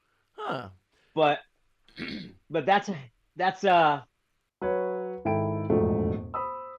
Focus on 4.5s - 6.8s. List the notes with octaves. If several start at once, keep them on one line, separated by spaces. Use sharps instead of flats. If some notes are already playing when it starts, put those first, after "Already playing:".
F#3 B4 C#5
G#1 G#2 E4 A4 G5 D7
E1 A#1 F2 G#2 B2 A3
C5 B5 D#6 E6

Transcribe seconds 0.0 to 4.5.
Huh. But but that's that's uh